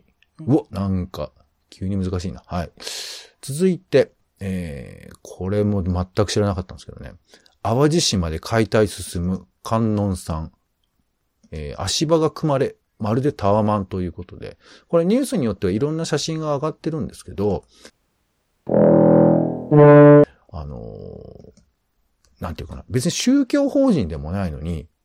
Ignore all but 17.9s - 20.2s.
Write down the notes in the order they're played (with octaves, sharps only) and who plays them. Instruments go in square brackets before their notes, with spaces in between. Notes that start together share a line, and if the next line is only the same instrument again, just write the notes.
[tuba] E1
D3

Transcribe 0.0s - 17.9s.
うんうわ、なんか、急に難しいな。はい。続いて、えー、これも全く知らなかったんですけどね。淡路島で解体進む観音さん。えー、足場が組まれ、まるでタワマンということで、これニュースによってはいろんな写真が上がってるんですけど、